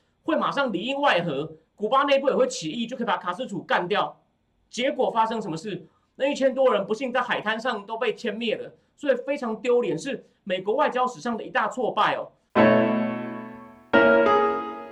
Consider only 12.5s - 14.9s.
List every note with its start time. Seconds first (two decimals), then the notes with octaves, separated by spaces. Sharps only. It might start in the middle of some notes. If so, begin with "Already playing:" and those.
12.55 B2 A3 E4 C#5
13.93 A#3 C#4 E4 A#4
14.26 G#4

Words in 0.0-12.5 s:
会马上里应外合，古巴内部也会起义，就可以把卡斯楚干掉。结果发生什么事？那一千多人不幸在海滩上都被歼灭了，所以非常丢脸，是美国外交史上的一大挫败哦。